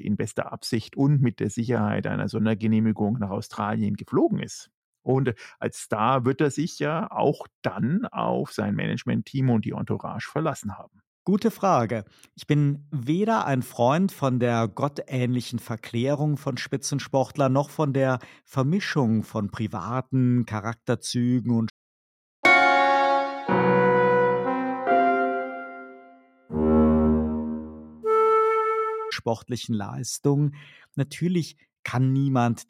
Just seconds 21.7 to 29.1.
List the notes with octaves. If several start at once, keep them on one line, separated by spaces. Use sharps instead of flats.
C#4 F4 F#4 C#7
C2 F#3 B4
C4
C4 G4 F5
D#2
A4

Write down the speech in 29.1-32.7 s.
sportlichen Leistungen. Natürlich kann niemand